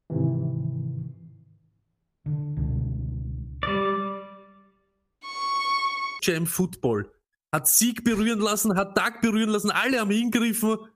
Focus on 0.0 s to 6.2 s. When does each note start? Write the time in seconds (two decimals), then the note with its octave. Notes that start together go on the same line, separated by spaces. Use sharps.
0.10 G#2 C3 D#3 E3
2.26 D3
2.57 C#2 B2 D3
3.63 G3 D5
5.25 C#6